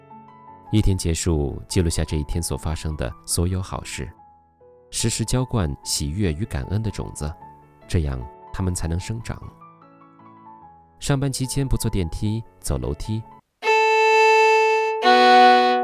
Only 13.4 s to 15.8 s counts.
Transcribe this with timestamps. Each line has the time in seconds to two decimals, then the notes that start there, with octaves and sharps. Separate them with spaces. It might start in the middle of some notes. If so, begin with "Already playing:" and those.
13.64 A4
15.03 B3 F#4